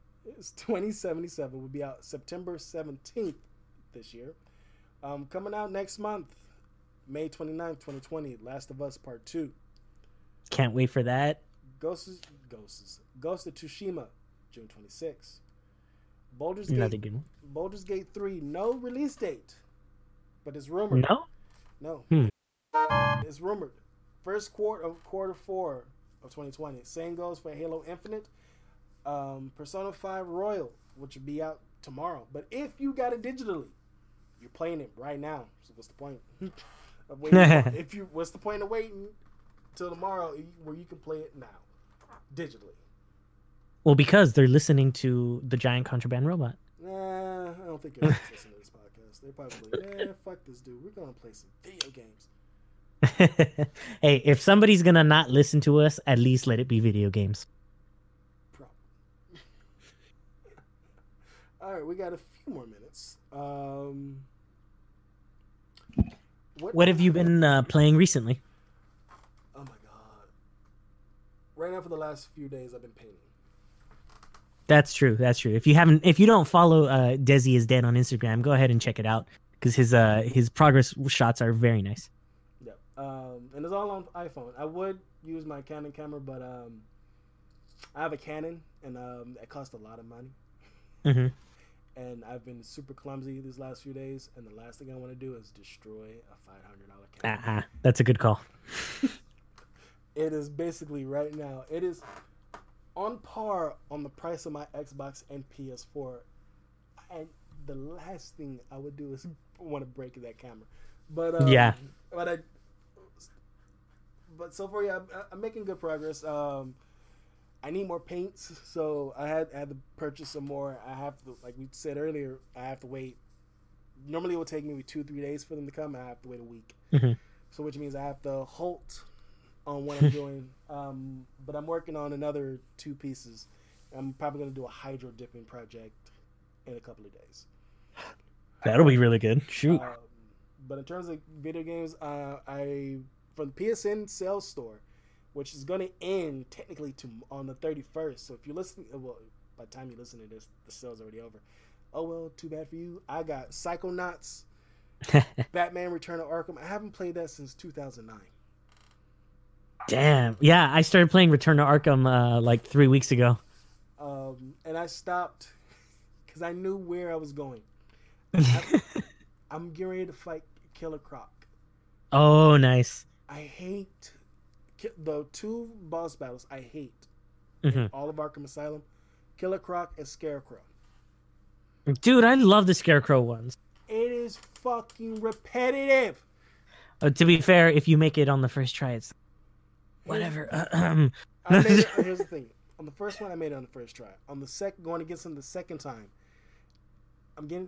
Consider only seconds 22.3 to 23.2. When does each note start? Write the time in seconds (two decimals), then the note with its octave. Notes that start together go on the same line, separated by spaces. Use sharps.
22.74 D#4 A#4
22.90 C2 A2 D4 G#5 C6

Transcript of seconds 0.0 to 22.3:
It's 2077 will be out September 17th this year. Um, coming out next month, May 29th, 2020. Last of Us Part Two. Can't wait for that. Ghosts, Ghosts, Ghost of Tsushima, June 26th. Baldur's Another Gate, good one. Baldur's Gate 3, no release date, but it's rumored. No? No, Hmm.